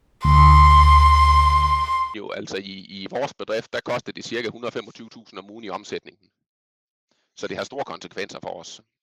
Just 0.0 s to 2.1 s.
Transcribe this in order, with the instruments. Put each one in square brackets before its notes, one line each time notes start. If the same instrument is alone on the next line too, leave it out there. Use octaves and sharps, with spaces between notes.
[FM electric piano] D2 [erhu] C6